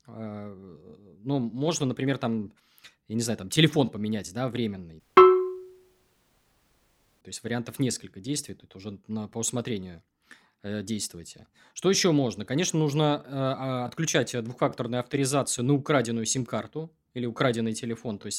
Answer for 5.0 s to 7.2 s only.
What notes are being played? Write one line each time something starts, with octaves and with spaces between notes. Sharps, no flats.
F#4 C6 E6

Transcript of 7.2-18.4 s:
То есть вариантов несколько действий, тут уже на, по усмотрению э, действуйте. Что еще можно? Конечно, нужно э, а, отключать двухфакторную авторизацию на украденную сим-карту или украденный телефон, то есть,